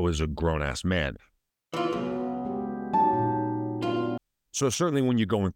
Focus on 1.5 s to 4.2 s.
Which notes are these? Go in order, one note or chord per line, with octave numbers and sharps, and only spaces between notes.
E3 F4
C#2 F#3 B3 G#4
G#3 G4
F#3 D#4 G4 A5
A#2 D#4
F#3 B3 D4 F4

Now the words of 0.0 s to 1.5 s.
was a grown ass man.